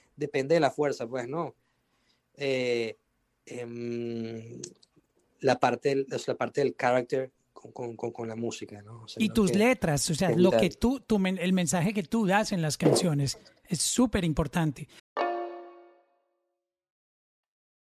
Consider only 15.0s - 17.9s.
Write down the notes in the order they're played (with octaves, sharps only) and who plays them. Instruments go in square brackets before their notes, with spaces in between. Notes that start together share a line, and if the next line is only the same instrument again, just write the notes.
[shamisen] F4 C#5 D5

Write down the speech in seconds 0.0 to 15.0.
depende de la fuerza, pues, ¿no? Eh, em, la parte la parte del carácter con, con, con, la música, ¿no? O sea, Y no tus que- letras, o sea, es lo que tú, tu el mensaje que tú das en las canciones es súper importante.